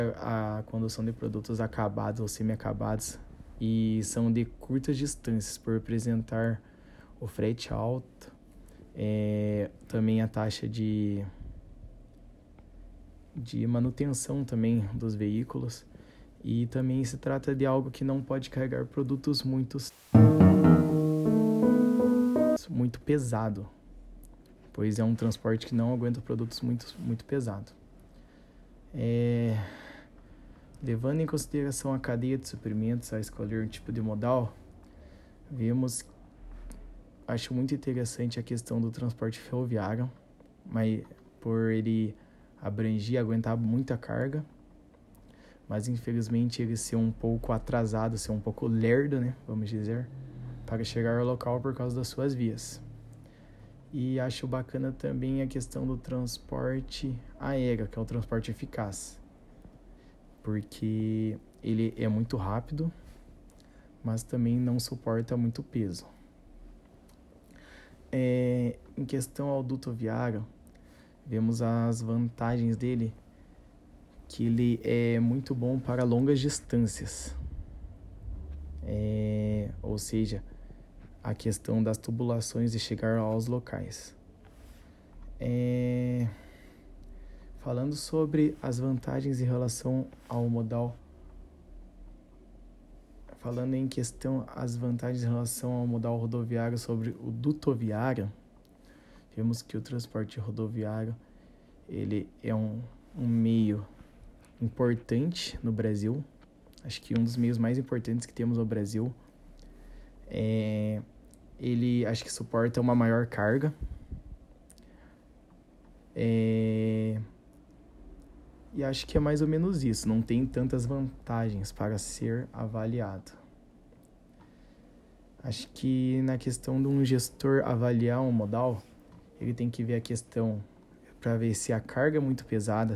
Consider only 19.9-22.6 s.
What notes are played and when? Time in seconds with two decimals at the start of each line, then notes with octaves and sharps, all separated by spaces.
20.15 A2 D#3
20.40 F#2
20.52 D#3
20.64 E2
20.89 D#3
21.25 A3
21.62 B3
22.00 B3
22.36 D#4